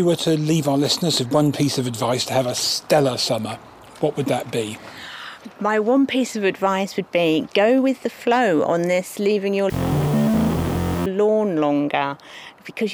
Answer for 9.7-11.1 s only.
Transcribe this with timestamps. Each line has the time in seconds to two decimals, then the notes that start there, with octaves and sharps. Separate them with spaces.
9.72 F1
9.92 D3
10.13 A3
10.34 E2
10.55 F1
10.75 F2